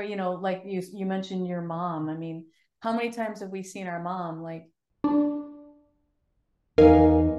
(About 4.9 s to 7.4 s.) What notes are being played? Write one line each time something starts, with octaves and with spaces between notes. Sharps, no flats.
D4
E2 D#4 A#4 F5 G#5